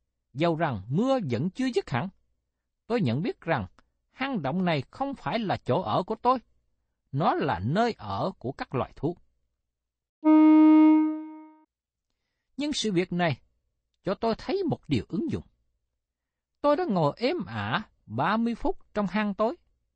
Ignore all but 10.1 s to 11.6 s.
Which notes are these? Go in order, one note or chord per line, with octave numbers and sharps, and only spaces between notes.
D#4